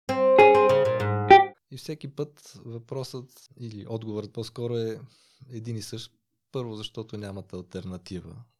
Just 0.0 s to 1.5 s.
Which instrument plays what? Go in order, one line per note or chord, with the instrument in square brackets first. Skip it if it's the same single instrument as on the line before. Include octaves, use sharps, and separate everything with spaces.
[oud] C4
[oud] C#4 [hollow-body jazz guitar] G#4
[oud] C4
C#3
A#2
G#2
[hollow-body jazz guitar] G4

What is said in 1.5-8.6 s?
И всеки път въпросът или отговорът по-скоро е един и същ. Първо, защото нямат альтернатива,